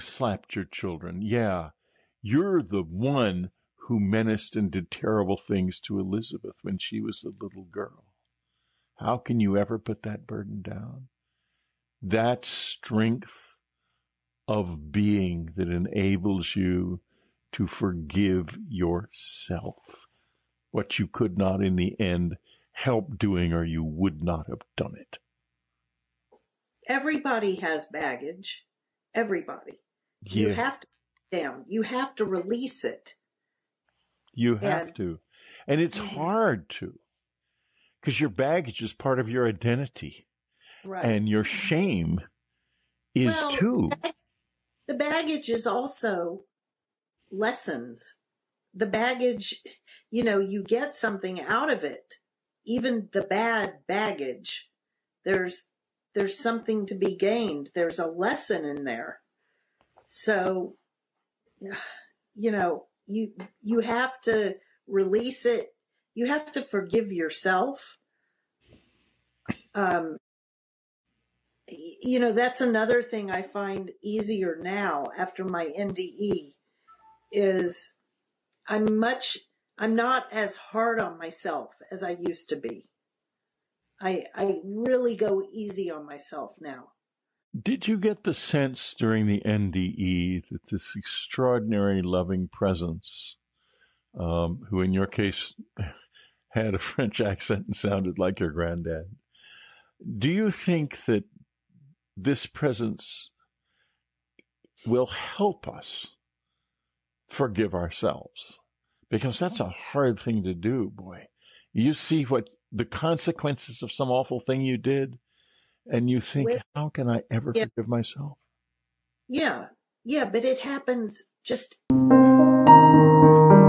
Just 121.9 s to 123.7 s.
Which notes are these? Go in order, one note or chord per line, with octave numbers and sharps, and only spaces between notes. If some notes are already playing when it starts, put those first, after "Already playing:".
Already playing: C3
C4
D#4
D#3 A#5
D#3
D#3
G3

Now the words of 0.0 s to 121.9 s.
slapped your children. Yeah. You're the one who menaced and did terrible things to Elizabeth when she was a little girl. How can you ever put that burden down? That strength of being that enables you to forgive yourself. What you could not in the end help doing or you would not have done it. Everybody has baggage. Everybody. Yeah. You have to down. You have to release it. You have and, to. And it's hard to. Because your baggage is part of your identity. Right. And your shame is well, too. The baggage is also lessons the baggage, you know, you get something out of it. Even the bad baggage, there's, there's something to be gained. There's a lesson in there. So, you know, you, you have to release it. You have to forgive yourself. Um, you know, that's another thing I find easier now after my NDE is I'm much, I'm not as hard on myself as I used to be. I, I really go easy on myself now. Did you get the sense during the NDE that this extraordinary loving presence, um, who in your case had a French accent and sounded like your granddad, do you think that this presence will help us forgive ourselves. Because that's a hard thing to do, boy. You see what the consequences of some awful thing you did and you think, With, how can I ever yeah. forgive myself? Yeah. Yeah. But it happens just